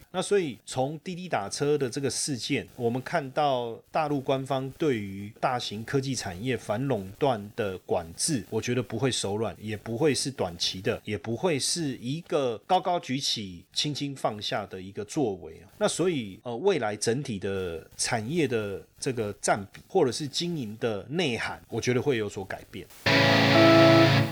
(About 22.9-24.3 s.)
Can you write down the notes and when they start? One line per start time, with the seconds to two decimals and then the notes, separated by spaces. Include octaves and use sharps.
23.07 A2 C#3 E3 C#4
23.54 E4 E5